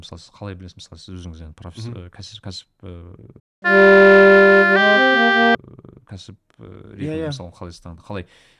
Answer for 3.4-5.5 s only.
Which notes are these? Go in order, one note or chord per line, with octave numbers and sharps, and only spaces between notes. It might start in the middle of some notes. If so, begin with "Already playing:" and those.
G3 F4
G3
G#3 G4
C4
A#3
A#3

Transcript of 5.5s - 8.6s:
кәсіп ретінде мысалы қалай қалай